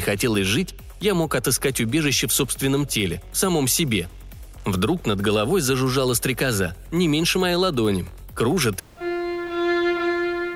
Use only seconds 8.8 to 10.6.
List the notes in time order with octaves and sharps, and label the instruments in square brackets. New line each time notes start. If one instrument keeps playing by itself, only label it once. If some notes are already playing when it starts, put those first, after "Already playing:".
[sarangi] F4
F4
F4